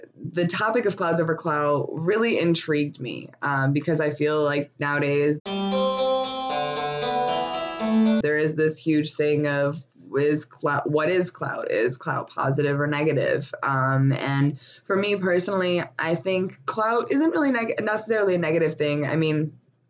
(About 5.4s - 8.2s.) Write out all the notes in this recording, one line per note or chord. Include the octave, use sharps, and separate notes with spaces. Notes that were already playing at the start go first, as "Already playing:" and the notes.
G3
C4
C4
C4
D3
D3
B3
E3
E4
A3
D4